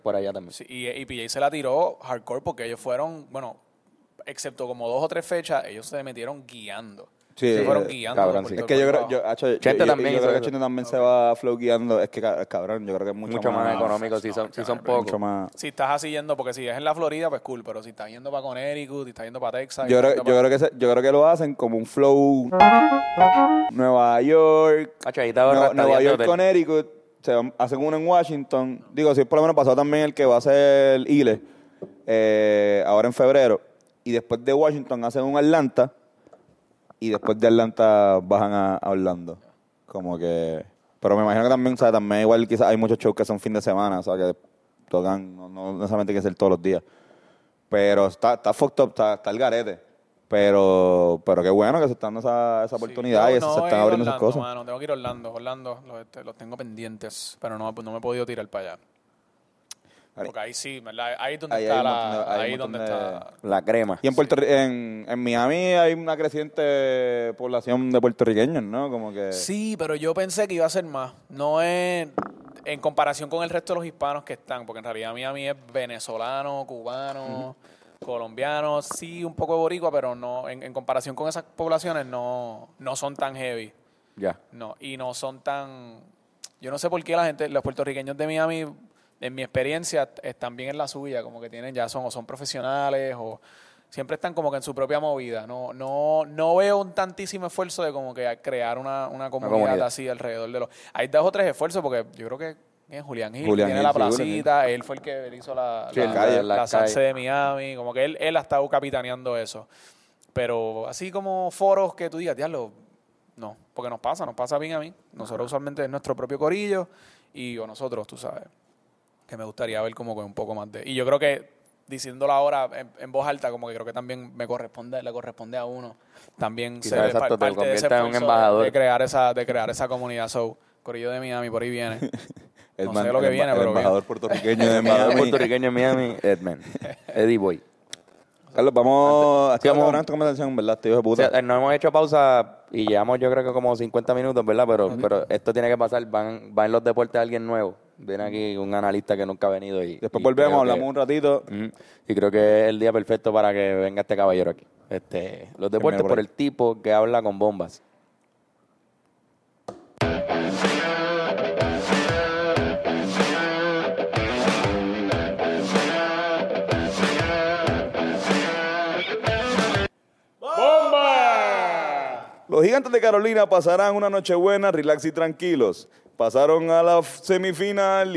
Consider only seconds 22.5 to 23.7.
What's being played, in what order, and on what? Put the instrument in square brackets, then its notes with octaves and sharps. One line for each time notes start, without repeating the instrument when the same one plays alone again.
[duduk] F#3
[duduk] G#3 [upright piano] F5 G#5
[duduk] A#3
D#4
C#4
F3
[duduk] F#3 [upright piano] F#5 A#5
[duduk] C#4
D#4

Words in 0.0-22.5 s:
por allá también. Sí, y, y PJ se la tiró hardcore porque ellos fueron, bueno, excepto como dos o tres fechas, ellos se metieron guiando. Sí, se fueron eh, guiando. cabrón, sí. Es que yo creo, yo, abajo. hacho, yo- Chente yo- también yo hizo creo que eso. Chente también se va flow guiando, es que ca- cabrón, yo creo que es mucho, Mucho más económico, si no, son, si son Mucho pocos. más. Si estás así yendo, porque si es en la Florida, pues cool, pero si estás yendo para Connecticut, si estás yendo para Texas... Yo estás creo, yo, creo que se- yo creo que lo hacen como un flow